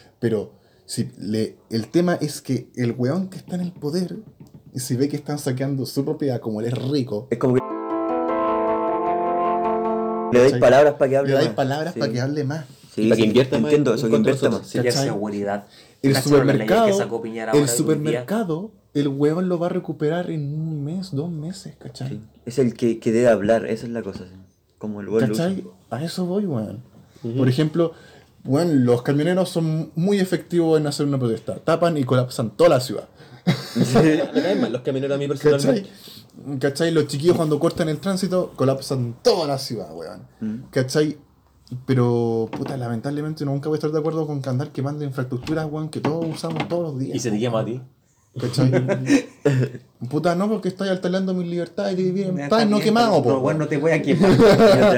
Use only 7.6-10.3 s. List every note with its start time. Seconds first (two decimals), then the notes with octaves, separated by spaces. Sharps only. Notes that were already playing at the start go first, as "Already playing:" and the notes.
Already playing: A3 C4 G4 A4 C5
7.70 E4
7.90 E4
8.09 B3
8.28 A3 C5 E5
8.47 A3
8.67 A3
8.87 F3
9.06 F3
9.26 C4
9.45 A3
9.64 A3
9.85 A3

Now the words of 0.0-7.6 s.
Pero si le, el tema es que el weón que está en el poder, y si ve que están saqueando su propiedad como él es rico, Es como que